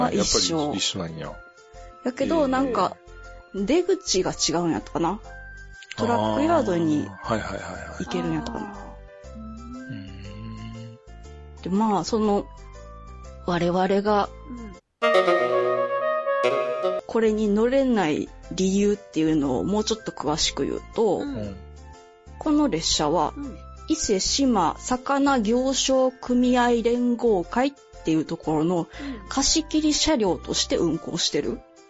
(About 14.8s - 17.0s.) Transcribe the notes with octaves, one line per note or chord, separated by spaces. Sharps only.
A#3 D#5
F#3
F3 D#5
B2
C#5
D#5
C#5
C#5
D#5
C#5
B2
C#3 D#5
F#3